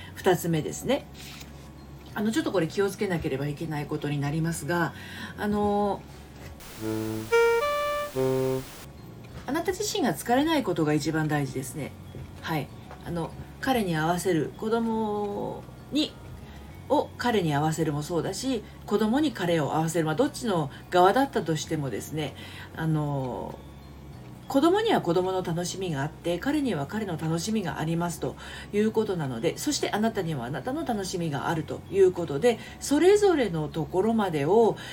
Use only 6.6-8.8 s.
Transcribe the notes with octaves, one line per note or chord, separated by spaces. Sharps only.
A2
A#4
D5
C3